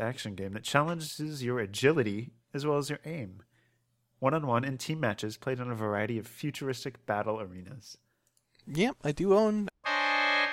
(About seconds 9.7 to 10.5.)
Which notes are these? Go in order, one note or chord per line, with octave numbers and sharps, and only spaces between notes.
D4 C5 C#5 D#5 G#5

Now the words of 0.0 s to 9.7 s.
action game that challenges your agility as well as your aim. One-on-one and team matches played on a variety of futuristic battle arenas. Yep, I do own.